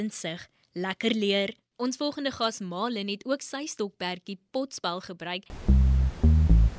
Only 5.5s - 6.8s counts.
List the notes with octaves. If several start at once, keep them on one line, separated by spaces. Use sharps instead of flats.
C2
D#2
A1